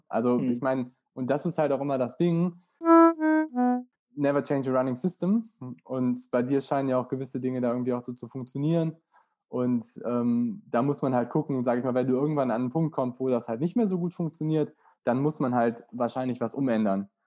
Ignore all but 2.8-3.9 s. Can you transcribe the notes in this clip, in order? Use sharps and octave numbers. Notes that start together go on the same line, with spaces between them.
E4
D#4
B3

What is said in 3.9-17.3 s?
never change a running system. Und bei dir scheinen ja auch gewisse Dinge da irgendwie auch so zu funktionieren. Und ähm, da muss man halt gucken, sage ich mal, wenn du irgendwann an einen Punkt kommst, wo das halt nicht mehr so gut funktioniert, dann muss man halt wahrscheinlich was umändern.